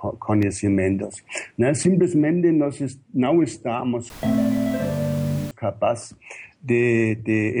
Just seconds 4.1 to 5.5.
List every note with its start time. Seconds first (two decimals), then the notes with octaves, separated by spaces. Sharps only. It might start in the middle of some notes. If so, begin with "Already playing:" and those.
4.23 A#2 A3 C4 E5
4.38 D5
4.52 E5
4.66 E5
4.74 C5
4.80 G2 D3 G3 A#3 D5